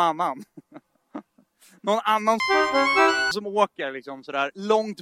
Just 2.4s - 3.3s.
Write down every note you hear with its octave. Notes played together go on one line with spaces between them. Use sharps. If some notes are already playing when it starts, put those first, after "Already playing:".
Already playing: C6
D#4 G4
C#4 C6
C#6
E4 G4 E6
F#6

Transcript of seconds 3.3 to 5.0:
som åker liksom sådär långt